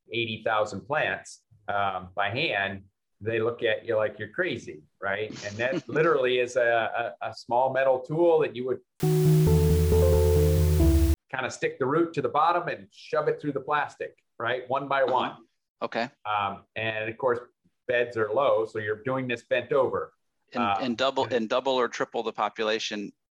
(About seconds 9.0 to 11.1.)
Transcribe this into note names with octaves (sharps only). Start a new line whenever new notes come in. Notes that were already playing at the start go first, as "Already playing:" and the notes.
D#3 F#4
D#3
E2 A4
E2
E2 A4
C5
E2 A4
D#3
E2
C#2 E4